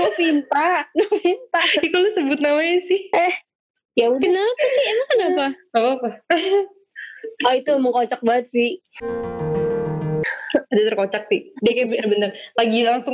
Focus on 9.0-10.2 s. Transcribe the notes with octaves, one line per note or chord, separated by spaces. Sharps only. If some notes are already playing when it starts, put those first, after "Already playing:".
Already playing: A#3 C4
F2
F2
D#3
F2 G3
F2
D#3
D#3